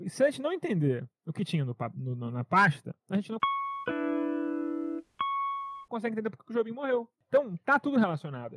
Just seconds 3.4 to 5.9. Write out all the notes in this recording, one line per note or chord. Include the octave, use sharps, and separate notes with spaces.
C#6
D4 E4 B4
C#6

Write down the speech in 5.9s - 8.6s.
consegue entender porque o Jobim morreu. Então, tá tudo relacionado.